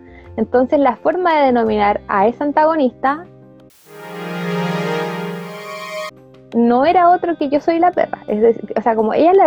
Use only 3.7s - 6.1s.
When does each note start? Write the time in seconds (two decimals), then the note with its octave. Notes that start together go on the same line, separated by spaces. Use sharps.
3.82 D#3 F3 G3 G#4 A#4
5.33 D#5 C6 C#6 D7